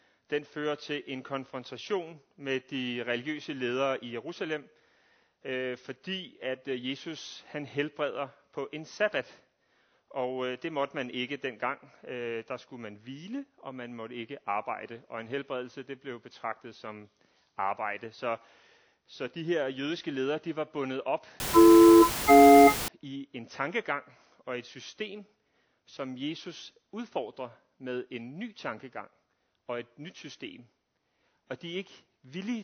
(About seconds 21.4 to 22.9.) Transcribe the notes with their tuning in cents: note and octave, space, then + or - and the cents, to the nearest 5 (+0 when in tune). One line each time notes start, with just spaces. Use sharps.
E4 +45 A4 +0
C#4 +40 G#4 +25 F5 +0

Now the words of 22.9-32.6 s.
i en tankegang og et system, som Jesus udfordrer med en ny tankegang og et nyt system. Og de er ikke villige